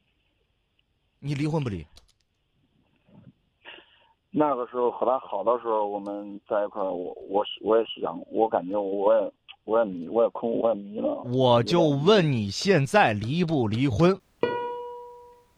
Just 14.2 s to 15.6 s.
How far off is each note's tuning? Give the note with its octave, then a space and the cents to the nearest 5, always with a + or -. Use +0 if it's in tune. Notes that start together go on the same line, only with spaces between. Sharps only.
B4 -35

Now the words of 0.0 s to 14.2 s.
你离婚不离？那个时候和他好的时候，我们在一块儿，我我我也想，我感觉我也我也迷，我也空，我也迷了。我就问你现在离不离婚？